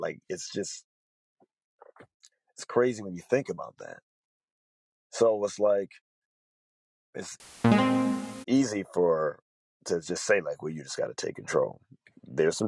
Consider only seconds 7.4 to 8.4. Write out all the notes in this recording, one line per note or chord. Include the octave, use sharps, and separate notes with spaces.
A#2
G#3
C4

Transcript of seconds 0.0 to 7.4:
Like it's just it's crazy when you think about that. So it's like it's